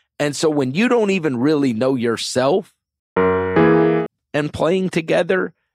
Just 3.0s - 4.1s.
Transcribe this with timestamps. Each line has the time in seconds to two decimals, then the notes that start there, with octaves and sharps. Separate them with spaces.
3.16 F#2 A#4
3.56 E3 A#3 G#4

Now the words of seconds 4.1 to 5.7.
and playing together